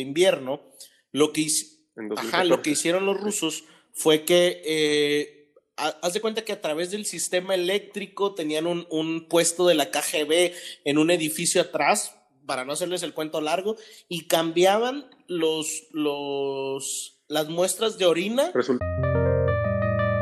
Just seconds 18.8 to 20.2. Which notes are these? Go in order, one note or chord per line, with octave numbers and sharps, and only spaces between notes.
F2 D#5
C3
D5
F2 A#4
C5
F2
A2 D5
G3 D#5
A2 D#5
A2 D5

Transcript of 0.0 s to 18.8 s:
invierno, lo que, lo que hicieron los rusos fue que eh, haz de cuenta que a través del sistema eléctrico tenían un, puesto de la KGB en un edificio atrás, para no hacerles el cuento largo, y cambiaban los, los, las muestras de orina